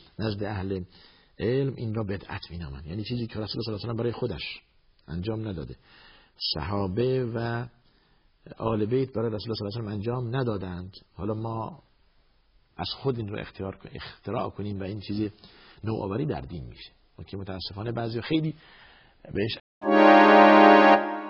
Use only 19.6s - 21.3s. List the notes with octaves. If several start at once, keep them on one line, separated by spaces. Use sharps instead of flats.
G#3 D4 D#4 F4 G4 C#5